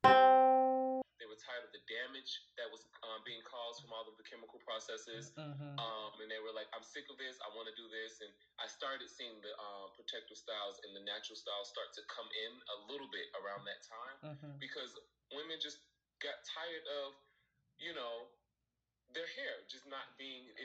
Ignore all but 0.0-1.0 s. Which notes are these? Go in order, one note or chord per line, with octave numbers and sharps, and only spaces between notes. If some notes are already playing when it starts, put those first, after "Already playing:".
C4